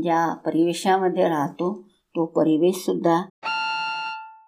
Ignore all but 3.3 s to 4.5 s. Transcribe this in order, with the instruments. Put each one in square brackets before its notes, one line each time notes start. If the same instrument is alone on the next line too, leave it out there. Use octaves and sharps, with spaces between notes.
[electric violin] A5 F6